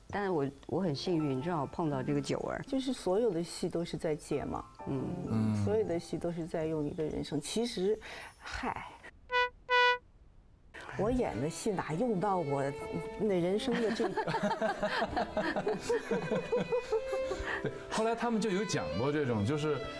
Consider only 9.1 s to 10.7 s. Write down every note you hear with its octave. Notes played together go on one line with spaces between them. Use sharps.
B4
B4